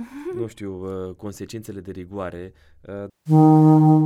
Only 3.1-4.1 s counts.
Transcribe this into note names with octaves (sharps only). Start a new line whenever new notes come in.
D#3